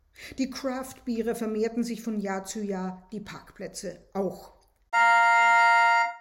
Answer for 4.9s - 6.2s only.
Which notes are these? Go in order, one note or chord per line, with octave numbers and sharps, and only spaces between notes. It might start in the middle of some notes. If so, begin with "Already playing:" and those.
F5 A#5